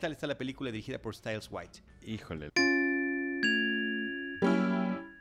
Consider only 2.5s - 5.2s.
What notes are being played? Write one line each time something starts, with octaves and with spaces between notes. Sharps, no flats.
C#4 F4 A6 D7
A3 G#6 F7
F#3 G3 A#3 C#4 E4